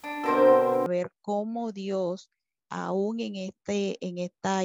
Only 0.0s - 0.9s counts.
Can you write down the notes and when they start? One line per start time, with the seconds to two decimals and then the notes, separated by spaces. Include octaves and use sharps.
0.04 D4
0.24 B2 D3 C4 A4 A#4 C5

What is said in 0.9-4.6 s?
ver cómo Dios, aún en, este, en esta